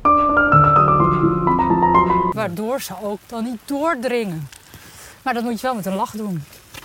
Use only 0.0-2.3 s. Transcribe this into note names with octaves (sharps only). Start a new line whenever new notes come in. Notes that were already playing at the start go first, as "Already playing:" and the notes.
D4 D6
D4
F6
D3 E6
E6
F#3 D#6
D6
F3 C6
F3
C4 B5
A#5
F3 A5
A#5
F#3 C6
B5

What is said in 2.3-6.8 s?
Waardoor ze ook dan niet doordringen. Maar dat moet je wel met een lach doen.